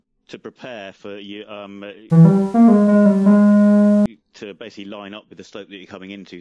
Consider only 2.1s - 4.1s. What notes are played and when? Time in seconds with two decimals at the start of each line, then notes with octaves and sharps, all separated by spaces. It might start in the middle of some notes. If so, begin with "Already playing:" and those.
2.11 E3
2.25 G3
2.54 A#3
2.68 G#3
2.88 G#3
3.06 G3
3.26 G#3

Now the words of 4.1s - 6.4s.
to basically line up with the slope that you're coming into.